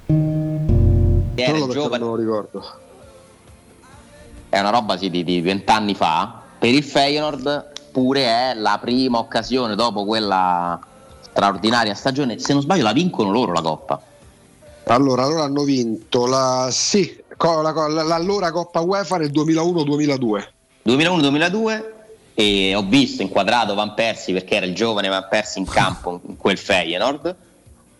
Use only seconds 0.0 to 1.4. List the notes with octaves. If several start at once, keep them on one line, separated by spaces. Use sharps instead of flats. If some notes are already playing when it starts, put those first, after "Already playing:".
D#3
F1 A#2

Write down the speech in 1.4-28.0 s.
era giovane. non lo ricordo. È una roba sì, di vent'anni fa. Per il Feyenoord pure è la prima occasione dopo quella straordinaria stagione. Se non sbaglio, la vincono loro la Coppa. Allora, loro hanno vinto la, sì, la, la, l'allora Coppa UEFA nel 2001-2002. 2001-2002 e ho visto inquadrato Van Persi perché era il giovane Van Persi in campo in quel Feyenoord.